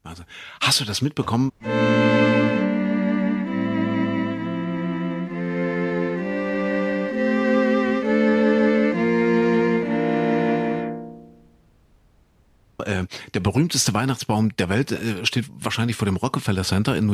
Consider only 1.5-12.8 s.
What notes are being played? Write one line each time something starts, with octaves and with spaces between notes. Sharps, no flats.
A#2 A3 D4 A4 C5
G3 A#3 D4
A2 G3 C4 E4
F3 C4 E4
F3 C4 F4 A4 C5
G3 D4 G4 C5
A3 C4 G4 C5
A3 D4 A4 C5
F3 A#3 F4 A#4
E3 A#3 D4 F4 A#4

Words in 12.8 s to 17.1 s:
Äh, der berühmteste Weihnachtsbaum der Welt äh, steht wahrscheinlich vor dem Rockefeller Center in New